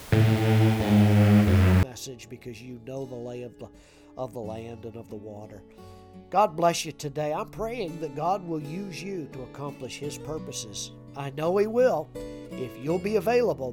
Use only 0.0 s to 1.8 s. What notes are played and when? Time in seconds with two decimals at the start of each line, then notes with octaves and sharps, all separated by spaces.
0.12 A2
0.80 G#2
1.47 F#2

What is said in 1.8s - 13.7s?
message because you know the lay of the, of the land and of the water? God bless you today. I'm praying that God will use you to accomplish His purposes. I know He will if you'll be available